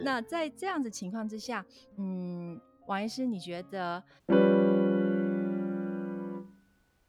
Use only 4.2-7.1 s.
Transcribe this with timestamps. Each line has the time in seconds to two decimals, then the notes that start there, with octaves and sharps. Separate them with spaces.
4.29 F3 G3 C#4 B4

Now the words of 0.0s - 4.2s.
那在这样子情况之下，嗯，王医师，你觉得